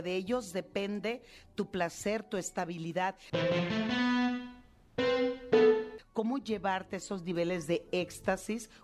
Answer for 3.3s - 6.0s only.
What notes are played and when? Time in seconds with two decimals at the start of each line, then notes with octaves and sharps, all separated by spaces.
3.34 E3 C5
3.52 F3
3.70 A3
3.89 B3
4.98 C4 B4
5.53 B3 A4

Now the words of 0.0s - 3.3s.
de ellos depende tu placer, tu estabilidad,